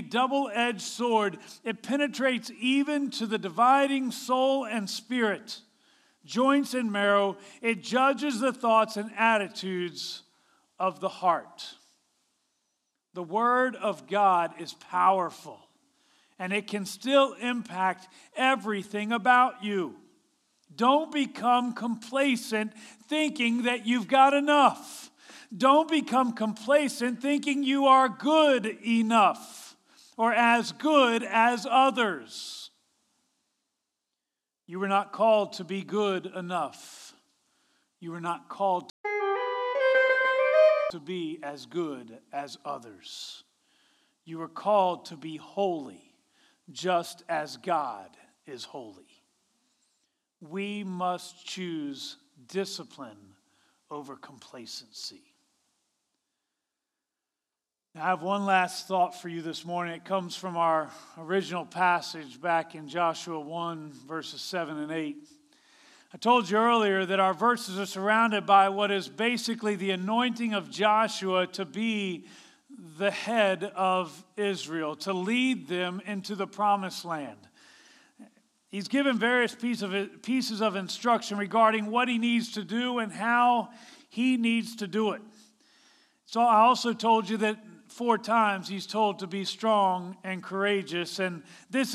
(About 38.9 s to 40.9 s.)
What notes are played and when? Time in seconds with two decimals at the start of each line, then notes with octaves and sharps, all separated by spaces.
39.05 G#4
39.20 G4
39.36 B4
39.75 C#5
39.80 C5
39.95 C5
40.09 C5
40.24 C5
40.39 D5
40.54 D#5
40.69 D5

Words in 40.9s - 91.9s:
to be as good as others. You were called to be holy, just as God is holy. We must choose discipline over complacency. I have one last thought for you this morning. It comes from our original passage back in Joshua 1, verses 7 and 8. I told you earlier that our verses are surrounded by what is basically the anointing of Joshua to be the head of Israel, to lead them into the promised land. He's given various pieces of instruction regarding what he needs to do and how he needs to do it. So I also told you that four times he's told to be strong and courageous, and this